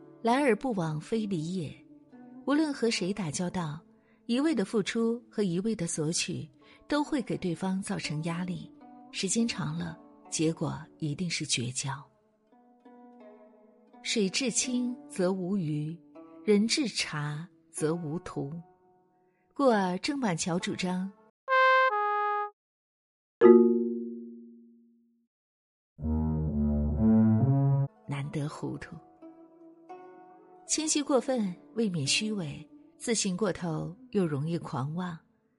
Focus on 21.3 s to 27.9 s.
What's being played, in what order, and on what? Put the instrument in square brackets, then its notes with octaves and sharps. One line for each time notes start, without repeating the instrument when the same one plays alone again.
[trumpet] C5
G#4
[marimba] A#3 F4 F#4 A#4
[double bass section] D#2
D2
A2
C#3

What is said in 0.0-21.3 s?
：“来而不往非礼也。”无论和谁打交道。一味的付出和一味的索取，都会给对方造成压力，时间长了，结果一定是绝交。水至清则无鱼，人至察则无徒。故而郑板桥主张